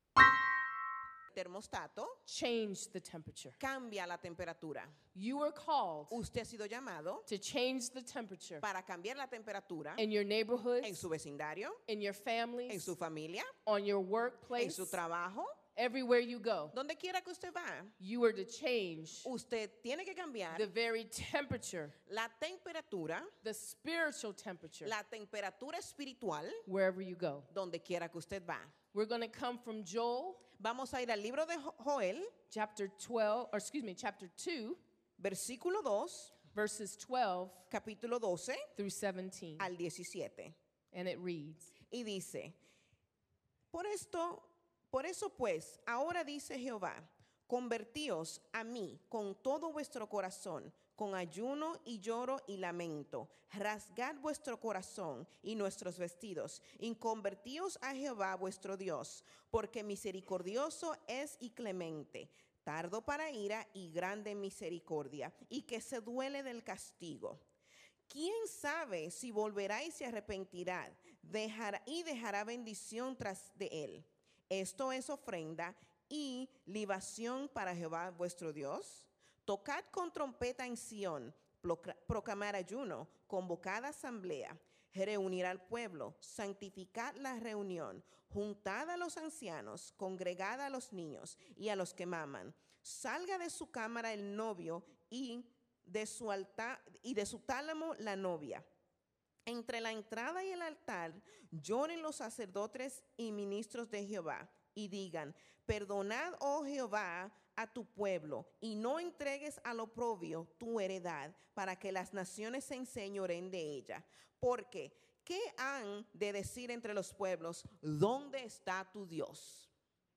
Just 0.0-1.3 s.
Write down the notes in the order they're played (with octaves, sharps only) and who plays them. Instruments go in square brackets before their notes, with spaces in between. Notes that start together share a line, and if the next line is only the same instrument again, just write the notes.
[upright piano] C6 C#6 E6 G6 A#6 B6